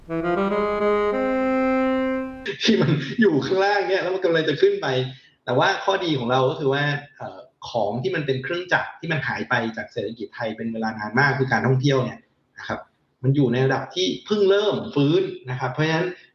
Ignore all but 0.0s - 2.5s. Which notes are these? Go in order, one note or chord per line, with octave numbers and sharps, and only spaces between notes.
E3
F3
G3
G#3
G#3
C4